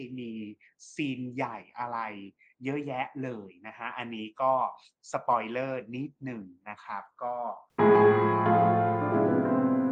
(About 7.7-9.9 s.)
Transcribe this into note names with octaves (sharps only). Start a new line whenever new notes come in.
A2 F3 G#3 G#4
G#4
A2 F3 A3 F4
D4
C3 G#3 E4
B3
C4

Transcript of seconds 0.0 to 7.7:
มีซีนใหญ่อะไรเยอะแยะเลยนะฮะอันนี้ก็สปอยเลอร์นิดหนึ่งนะครับ ก็